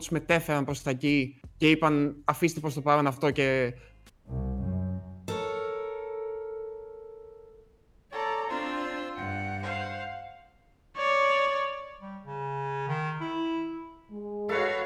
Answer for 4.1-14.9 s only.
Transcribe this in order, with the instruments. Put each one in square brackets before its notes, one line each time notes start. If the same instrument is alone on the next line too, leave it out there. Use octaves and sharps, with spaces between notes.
[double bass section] C2
F#2
[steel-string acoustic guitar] A4 A#4 C#5
[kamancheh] A4 [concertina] C#5 [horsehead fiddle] D5 A#5
[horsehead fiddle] C4 [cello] D4 [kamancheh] F4 [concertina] C5 C6 E6
[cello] G2 [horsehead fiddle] F#5 [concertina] G5
[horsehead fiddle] C5 [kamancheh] F5 F#5
[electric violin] C#5 D5
[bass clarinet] G3
C#3
D#3
E4
[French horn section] G#3
[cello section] F#4 C#5 F5 [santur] A4 B4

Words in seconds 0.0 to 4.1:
τους μετέφεραν προς τα εκεί και είπαν αφήστε προς το παρόν αυτό και.